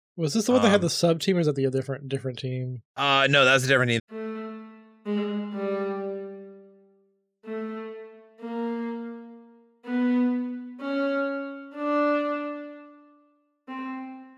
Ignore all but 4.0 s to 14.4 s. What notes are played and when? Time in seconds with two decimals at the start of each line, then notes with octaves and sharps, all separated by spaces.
4.10 A3
5.06 G#3
5.54 G3
7.45 A3
8.41 A#3
9.85 B3
10.81 C#4
11.76 D4
13.68 C4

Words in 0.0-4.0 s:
Was this the one that had Um, the sub team, or is that the different different team? Uh no, that's a different team.